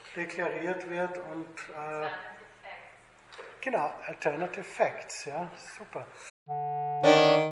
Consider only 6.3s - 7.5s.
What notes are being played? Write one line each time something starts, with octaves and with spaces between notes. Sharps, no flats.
D3
D#3 C#4 D4